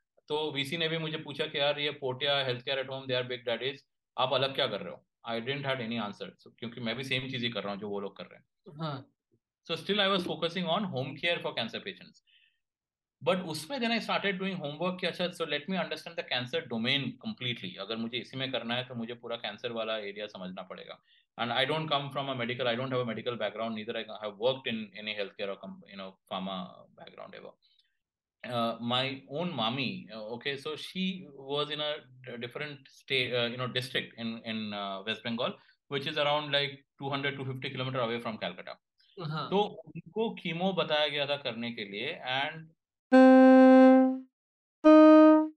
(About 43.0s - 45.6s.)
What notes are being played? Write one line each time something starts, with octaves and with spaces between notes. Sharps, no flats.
C4
D#4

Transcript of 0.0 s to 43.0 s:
तो VC ने भी मुझे पूछा कि यार ये Portea health care at home they are big daddies आप अलग क्या कर रहे हो I didn't had any answer क्योंकि मैं भी सेम चीज़ ही कर रहा हूँ जो वो लोग कर रहे हैं। So still I was focusing on home care for cancer patients but उसमें then I started doing homework कि अच्छा so let me understand the cancer domain completely अगर मुझे इसी में करना है तो मुझे पूरा कैंसर वाला एरिया समझना पड़ेगा। And I don't come from a medical I don't have a medical background neither I have worked in any health care और you know pharma background ever uh, my own mommy uh, okay so she was in a different state uh, you know district in in uh, west bengal which is around like 200 to 50 kilometer away from calcutta uh-huh. तो उनको chemo बताया गया था करने के लिए and